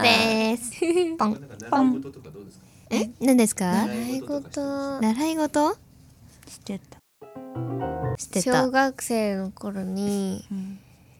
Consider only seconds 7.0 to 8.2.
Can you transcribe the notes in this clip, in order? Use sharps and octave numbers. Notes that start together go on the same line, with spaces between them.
G#4 E5
C4
B2 E4 F6
C#4 F4 G4
D#2 C5 E5 F#5 G5 A#5
G1 B2 C6 A6 A#6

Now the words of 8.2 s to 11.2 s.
してた。小学生の頃にん